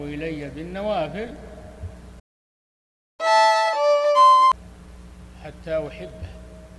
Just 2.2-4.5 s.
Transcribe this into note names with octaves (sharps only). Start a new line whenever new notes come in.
E5 A5
D5
C6